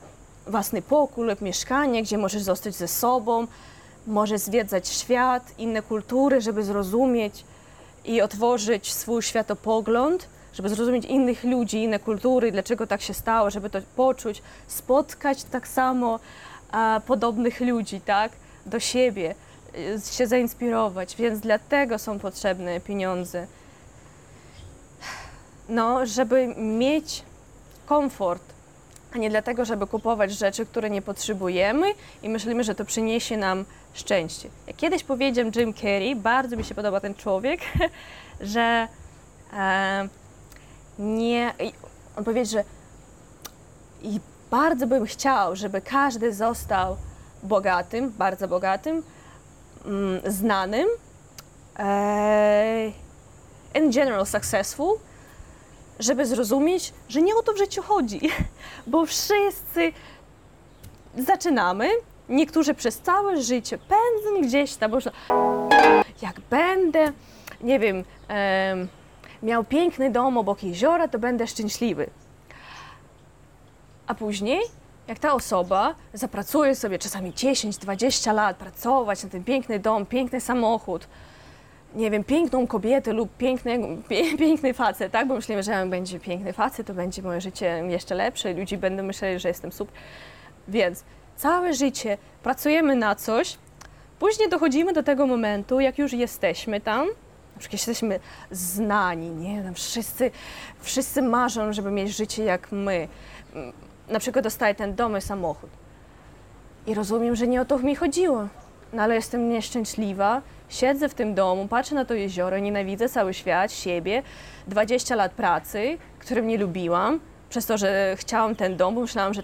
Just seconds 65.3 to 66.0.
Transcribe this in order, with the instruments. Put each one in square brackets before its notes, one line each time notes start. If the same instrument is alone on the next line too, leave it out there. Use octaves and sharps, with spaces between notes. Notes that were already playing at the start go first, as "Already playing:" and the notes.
Already playing: [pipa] E3 G#3 B3
G#5
G5
D#3 G#3